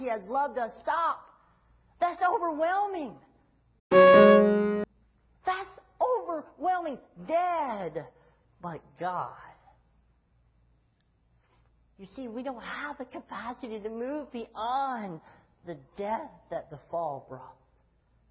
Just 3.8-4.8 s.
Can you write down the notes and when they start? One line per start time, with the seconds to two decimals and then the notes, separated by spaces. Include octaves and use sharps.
3.92 F#3 C#5
4.14 G#3